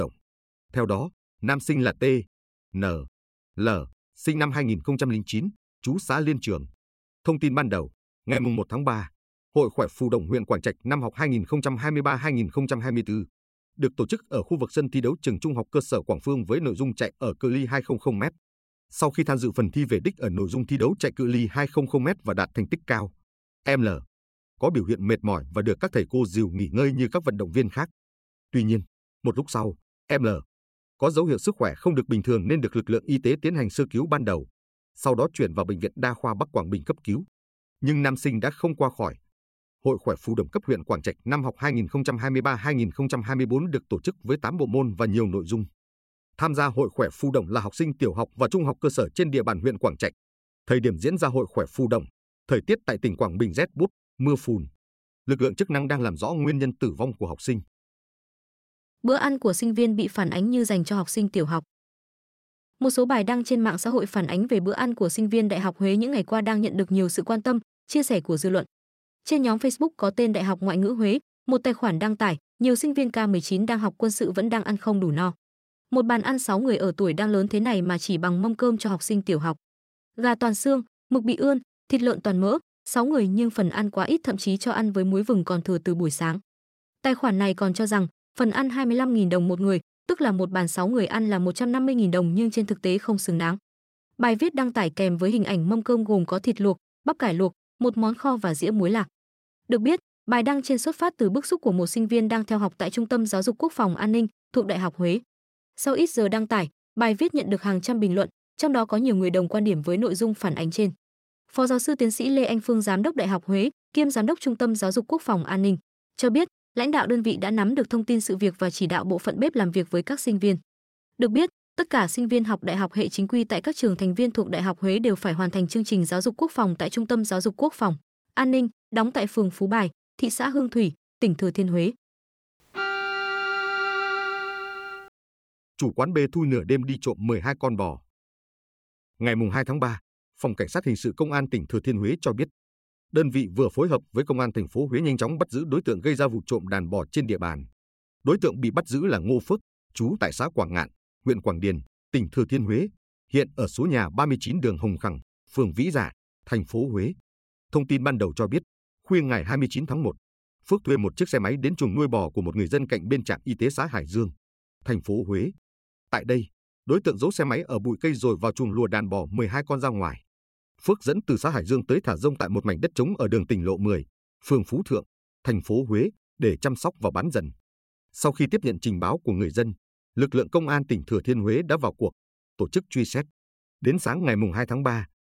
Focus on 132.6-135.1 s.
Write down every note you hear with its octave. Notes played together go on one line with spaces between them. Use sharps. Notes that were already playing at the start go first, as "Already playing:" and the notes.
G4 F6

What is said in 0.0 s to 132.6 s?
Đồng. Theo đó, nam sinh là T, N, L, sinh năm 2009, chú xã Liên Trường. Thông tin ban đầu, ngày 1 tháng 3, Hội khỏe Phù Đồng huyện Quảng Trạch năm học 2023-2024 được tổ chức ở khu vực sân thi đấu trường trung học cơ sở Quảng Phương với nội dung chạy ở cự ly 200m. Sau khi tham dự phần thi về đích ở nội dung thi đấu chạy cự ly 200m và đạt thành tích cao, em L có biểu hiện mệt mỏi và được các thầy cô dìu nghỉ ngơi như các vận động viên khác. Tuy nhiên, một lúc sau, em L có dấu hiệu sức khỏe không được bình thường nên được lực lượng y tế tiến hành sơ cứu ban đầu, sau đó chuyển vào bệnh viện đa khoa Bắc Quảng Bình cấp cứu. Nhưng nam sinh đã không qua khỏi. Hội khỏe phù đồng cấp huyện Quảng Trạch năm học 2023-2024 được tổ chức với 8 bộ môn và nhiều nội dung. Tham gia hội khỏe phù đồng là học sinh tiểu học và trung học cơ sở trên địa bàn huyện Quảng Trạch. Thời điểm diễn ra hội khỏe phù đồng, thời tiết tại tỉnh Quảng Bình rét bút, mưa phùn. Lực lượng chức năng đang làm rõ nguyên nhân tử vong của học sinh. Bữa ăn của sinh viên bị phản ánh như dành cho học sinh tiểu học. Một số bài đăng trên mạng xã hội phản ánh về bữa ăn của sinh viên Đại học Huế những ngày qua đang nhận được nhiều sự quan tâm, chia sẻ của dư luận. Trên nhóm Facebook có tên Đại học Ngoại ngữ Huế, một tài khoản đăng tải, nhiều sinh viên K19 đang học quân sự vẫn đang ăn không đủ no. Một bàn ăn 6 người ở tuổi đang lớn thế này mà chỉ bằng mâm cơm cho học sinh tiểu học. Gà toàn xương, mực bị ươn, thịt lợn toàn mỡ, 6 người nhưng phần ăn quá ít thậm chí cho ăn với muối vừng còn thừa từ buổi sáng. Tài khoản này còn cho rằng phần ăn 25.000 đồng một người, tức là một bàn 6 người ăn là 150.000 đồng nhưng trên thực tế không xứng đáng. Bài viết đăng tải kèm với hình ảnh mâm cơm gồm có thịt luộc, bắp cải luộc, một món kho và dĩa muối lạc. Được biết, bài đăng trên xuất phát từ bức xúc của một sinh viên đang theo học tại Trung tâm Giáo dục Quốc phòng An ninh thuộc Đại học Huế. Sau ít giờ đăng tải, bài viết nhận được hàng trăm bình luận, trong đó có nhiều người đồng quan điểm với nội dung phản ánh trên. Phó giáo sư tiến sĩ Lê Anh Phương giám đốc Đại học Huế, kiêm giám đốc Trung tâm Giáo dục Quốc phòng An ninh cho biết, lãnh đạo đơn vị đã nắm được thông tin sự việc và chỉ đạo bộ phận bếp làm việc với các sinh viên. Được biết, tất cả sinh viên học đại học hệ chính quy tại các trường thành viên thuộc Đại học Huế đều phải hoàn thành chương trình giáo dục quốc phòng tại Trung tâm Giáo dục Quốc phòng An ninh, đóng tại phường Phú Bài, thị xã Hương Thủy, tỉnh Thừa Thiên Huế.